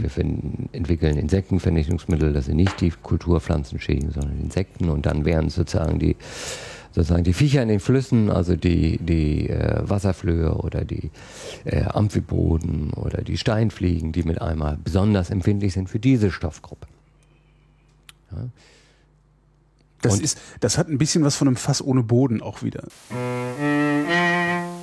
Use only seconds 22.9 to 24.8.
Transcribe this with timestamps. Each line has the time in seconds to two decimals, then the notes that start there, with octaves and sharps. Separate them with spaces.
23.12 B2
23.59 D3
24.07 F3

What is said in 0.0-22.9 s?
Wir finden, entwickeln Insektenvernichtungsmittel, dass sie nicht die Kulturpflanzen schädigen, sondern Insekten. Und dann wären sozusagen die sozusagen die Viecher in den Flüssen, also die, die äh, Wasserflöhe oder die äh, Amphiboden oder die Steinfliegen, die mit einmal besonders empfindlich sind für diese Stoffgruppe. Ja. Das, ist, das hat ein bisschen was von einem Fass ohne Boden auch wieder.